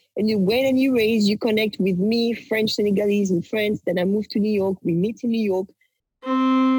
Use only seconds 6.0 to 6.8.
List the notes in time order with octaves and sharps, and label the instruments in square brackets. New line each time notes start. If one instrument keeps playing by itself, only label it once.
[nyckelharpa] C4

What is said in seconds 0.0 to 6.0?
and you when and you raise, you connect with me, French Senegalese and friends. Then I moved to New York. We meet in New York.